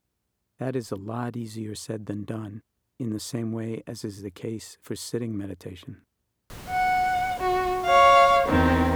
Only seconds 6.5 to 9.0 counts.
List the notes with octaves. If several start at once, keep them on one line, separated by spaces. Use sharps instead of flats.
F#5
F#4
C#5 F5
E2 D#3 C4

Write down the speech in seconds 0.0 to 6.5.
That is a lot easier said than done, in the same way as is the case for sitting meditation.